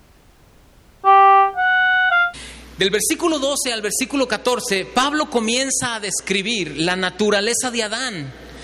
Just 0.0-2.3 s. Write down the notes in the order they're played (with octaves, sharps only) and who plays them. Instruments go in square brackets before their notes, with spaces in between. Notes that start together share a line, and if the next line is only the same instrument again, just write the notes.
[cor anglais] G4
F#5
F5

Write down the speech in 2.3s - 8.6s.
Del versículo 12 al versículo 14, Pablo comienza a describir la naturaleza de Adán.